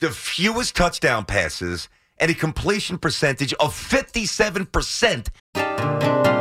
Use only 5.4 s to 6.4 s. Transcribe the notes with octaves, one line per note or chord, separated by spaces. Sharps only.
D#4 G4 D5 F5 A5
A#2 D3
C3 G#3 D4
A#2 G3 F4 F5 C6